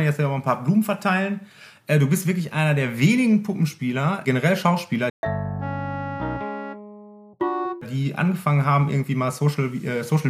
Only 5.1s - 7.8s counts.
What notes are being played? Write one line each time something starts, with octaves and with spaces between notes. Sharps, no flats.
G1 A4 C#5 E5
C#4
B1 D#4 A#4
G#3
D4 F4 F#4